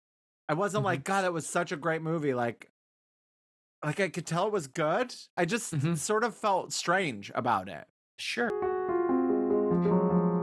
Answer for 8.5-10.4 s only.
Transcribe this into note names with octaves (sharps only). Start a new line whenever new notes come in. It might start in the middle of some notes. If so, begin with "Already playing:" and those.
Already playing: F#4 G#4
F#4
F4
C4
G#3
G#3
F3
G#3
F#3
F3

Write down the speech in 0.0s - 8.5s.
I wasn't Mhm. like, God, that was such a great movie. Like like I could tell it was good. I just Mhm. sort of felt strange about it Sure.